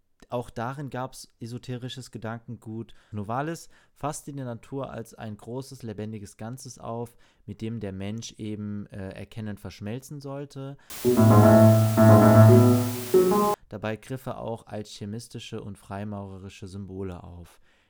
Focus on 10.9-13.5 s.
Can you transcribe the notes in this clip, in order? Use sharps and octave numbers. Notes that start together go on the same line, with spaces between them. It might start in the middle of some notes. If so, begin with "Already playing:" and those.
B2
A2
G#2
A2
A2
G#2
A2
A2
B2
F#3
G#3